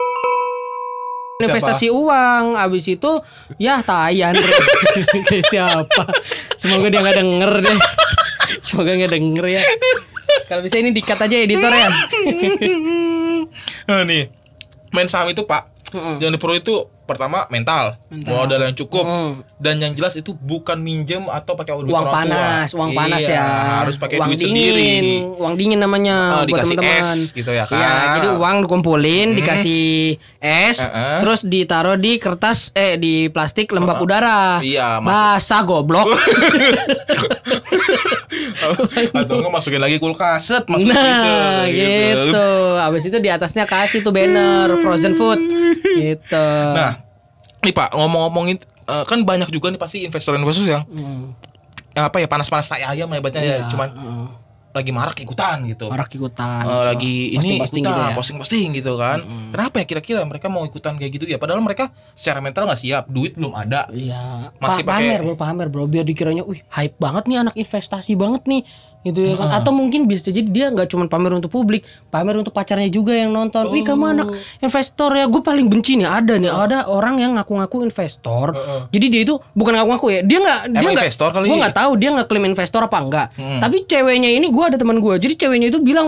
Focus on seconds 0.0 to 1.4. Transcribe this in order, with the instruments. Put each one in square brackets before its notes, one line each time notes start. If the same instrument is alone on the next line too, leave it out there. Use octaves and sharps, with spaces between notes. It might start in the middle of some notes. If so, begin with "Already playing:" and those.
Already playing: [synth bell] B4 B5
C6
B4 B5